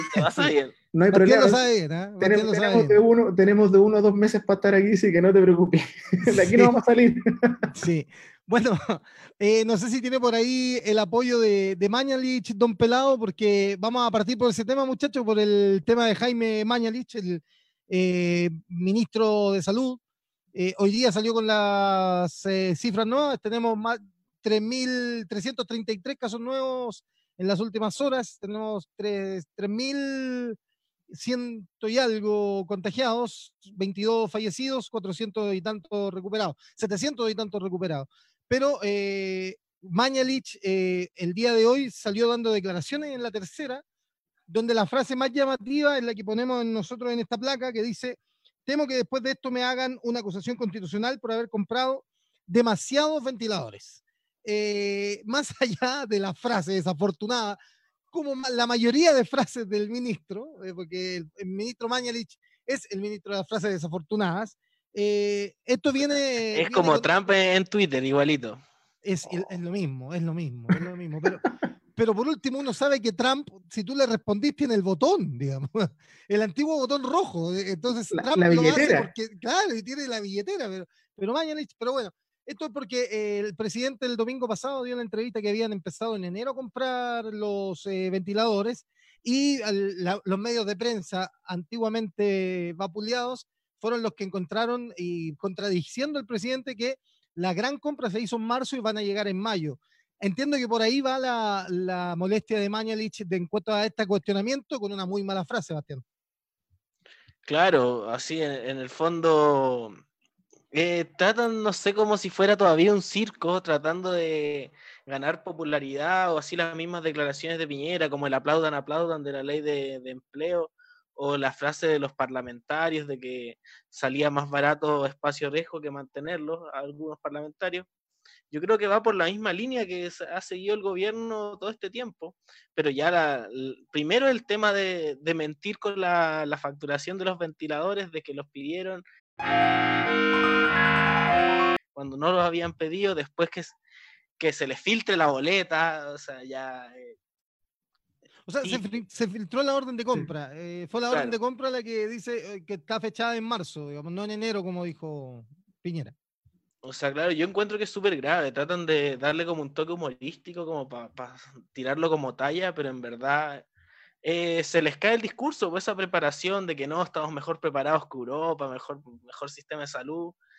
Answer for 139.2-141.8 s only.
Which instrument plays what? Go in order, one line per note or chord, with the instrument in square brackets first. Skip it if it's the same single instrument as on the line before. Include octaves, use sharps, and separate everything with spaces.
[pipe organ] A#2 F3 C4 D#4 G#4 [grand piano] G#5
[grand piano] F5
F#5
[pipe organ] G#3 C4 D#4 A#4
[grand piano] C6
D#6
F6
[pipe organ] D#2 D#3 G#3 C4 [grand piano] F#6
[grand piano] G#6
F#6
F#6
G#5
G#5
[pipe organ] F#3 C4 F4 C5 [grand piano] F5
[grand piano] F#5
A#5
C#6